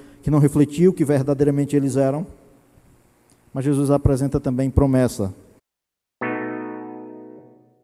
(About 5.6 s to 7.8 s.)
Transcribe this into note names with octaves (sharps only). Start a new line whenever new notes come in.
B2 A3 B3 D#4